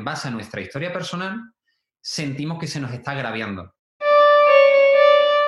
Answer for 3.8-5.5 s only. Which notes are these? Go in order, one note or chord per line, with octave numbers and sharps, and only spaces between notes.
D5
C#5
D5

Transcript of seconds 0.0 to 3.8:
base a nuestra historia personal, sentimos que se nos está agraviando.